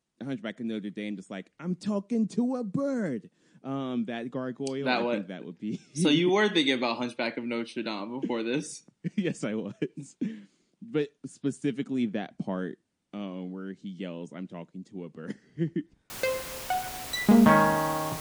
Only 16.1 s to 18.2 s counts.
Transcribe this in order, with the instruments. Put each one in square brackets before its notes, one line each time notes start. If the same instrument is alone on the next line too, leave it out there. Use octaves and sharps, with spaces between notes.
[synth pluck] C5
F#5
B6
G#3 A#3
[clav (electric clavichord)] D#3 C#4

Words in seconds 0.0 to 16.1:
Hunchback of Notre Dame, just like I'm talking to a bird. Um, that gargoyle, That I one. think that would be. So you were thinking about Hunchback of Notre Dame before this? yes, I was, but specifically that part um, where he yells, "I'm talking to a bird."